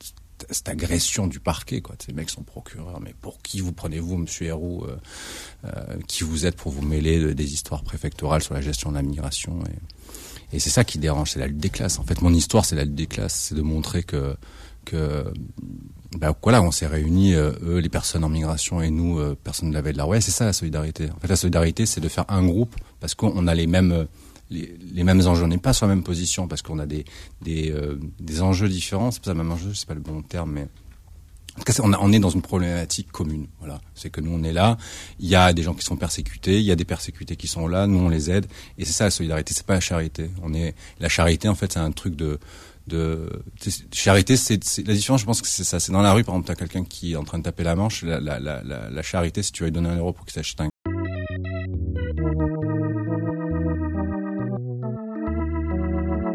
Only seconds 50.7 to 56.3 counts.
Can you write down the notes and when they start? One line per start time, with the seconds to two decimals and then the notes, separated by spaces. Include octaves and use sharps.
50.86 F#2 E4
51.05 E5
51.15 D#5
51.30 F#2
51.44 E5
51.74 D#2
51.96 B4
52.17 D#3 E4
52.40 D#4
52.62 A2 D#4
53.07 E3
53.50 E2
53.94 G3
54.39 B2
54.83 A3
55.15 D#4
55.27 D#2 E4
55.71 F#3
56.15 A3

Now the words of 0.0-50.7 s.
cette, agression du parquet quoi. Ces mecs sont procureurs, mais pour qui vous prenez-vous, Monsieur Héroux euh, euh, Qui vous êtes pour vous mêler de- des histoires préfectorales sur la gestion de la migration et, c'est ça qui dérange, c'est la lutte des classes. En fait, mon histoire, c'est la lutte des classes, c'est de montrer que bah voilà, on s'est réunis, euh, eux, les personnes en migration et nous, euh, personnes de la veille de la ouais, c'est ça la solidarité. En fait, la solidarité, c'est de faire un groupe parce qu'on a les mêmes euh, les, les mêmes enjeux. On n'est pas sur la même position parce qu'on a des des, euh, des enjeux différents. C'est pas ça, même enjeu, c'est pas le bon terme, mais en tout cas, on, a- on est dans une problématique commune. Voilà, c'est que nous on est là. Il y a des gens qui sont persécutés, il y a des persécutés qui sont là. Nous on les aide, et c'est ça la solidarité. C'est pas la charité. On est la charité en fait, c'est un truc de de charité. C'est la différence. Je pense que c'est ça. C'est dans la rue, par exemple, t'as quelqu'un qui est en train de taper la manche. La, la, la, charité, si tu vas lui donner un euro pour qu'il s'achète un